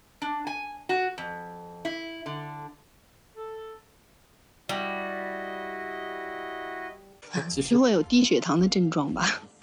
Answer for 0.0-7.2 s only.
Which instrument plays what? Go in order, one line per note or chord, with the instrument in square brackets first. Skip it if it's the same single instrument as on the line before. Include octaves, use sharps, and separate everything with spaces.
[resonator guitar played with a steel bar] D4
G#5
F#4
F2
E4
D3
[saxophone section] A4
[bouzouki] G3 [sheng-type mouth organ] E4 F#4 D#5